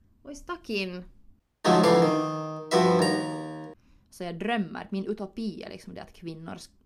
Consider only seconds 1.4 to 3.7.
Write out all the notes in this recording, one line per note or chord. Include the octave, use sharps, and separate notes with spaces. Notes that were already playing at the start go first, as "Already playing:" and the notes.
G#2 D3 F3 F#3 G#3 A3
F2 D3 E3 D4 F5 C#6
D#3
G2 F3 F#4 B4 E5
D#2 A#5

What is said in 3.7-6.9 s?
Så jag drömmer, min utopi är liksom det att kvinnor,